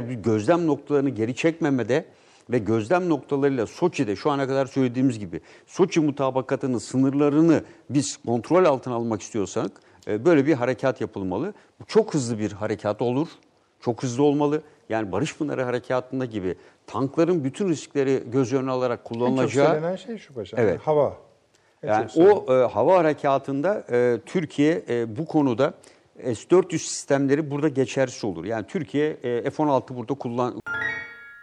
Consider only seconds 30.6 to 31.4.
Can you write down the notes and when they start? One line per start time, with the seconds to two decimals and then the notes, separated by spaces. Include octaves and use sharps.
30.66 F6
30.74 G#6
30.81 A#6
30.89 C#7